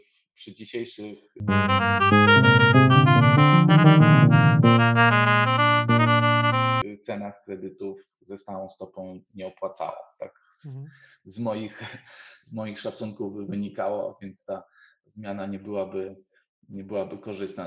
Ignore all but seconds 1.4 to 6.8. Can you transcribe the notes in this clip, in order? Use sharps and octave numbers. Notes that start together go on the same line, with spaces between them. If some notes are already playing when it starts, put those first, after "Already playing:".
Already playing: G#2
G2 G#3
C4
A#3
G4
G#2 G#4
A#4
C3
A#2 A#4
A#4
C3 G#4
G4
D3
F4
A#2 D4
D3 C4
F3
D#3 G3
G#3
D#3 G3
A#2 G#3
C3
A#2
G#2 A#3
A#2 C4
A#3
A#3
G#3
G#3
C4
D4
A#2 D4
D#4
D4
D4
D4
C4